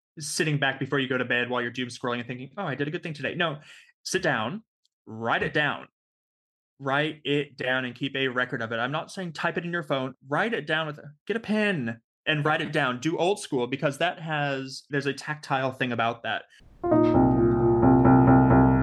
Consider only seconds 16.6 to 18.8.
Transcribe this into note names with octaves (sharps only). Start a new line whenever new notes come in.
F4
A#2 D#4
C2
A#2
A#2
C2
C2
C2
C2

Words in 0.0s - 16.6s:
sitting back before you go to bed while you're doom scrolling and thinking, oh, I did a good thing today. No, sit down, write it down. Write it down and keep a record of it. I'm not saying type it in your phone. Write it down with get a pen and write it down. Do old school because that has there's a tactile thing about that